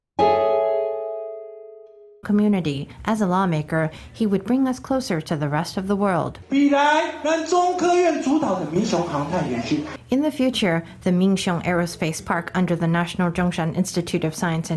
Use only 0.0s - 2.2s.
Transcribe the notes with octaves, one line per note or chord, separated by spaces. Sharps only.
G#4 A4 C#5 E5 G#5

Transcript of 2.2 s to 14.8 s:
community. As a lawmaker, he would bring us closer to the rest of the world. In the future, the Minxiong Aerospace Park under the National Zhongshan Institute of Science and